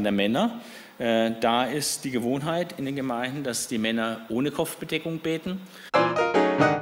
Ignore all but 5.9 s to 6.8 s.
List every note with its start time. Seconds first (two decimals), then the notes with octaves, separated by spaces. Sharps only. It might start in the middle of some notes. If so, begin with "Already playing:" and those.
5.94 A#2 E3 C5 D5 G#5 E6
6.16 F4 A#4 D#5
6.34 F#3 A3 C#4 D#4 G#4
6.58 G#2 D3 D#3 D4 D#5 F#5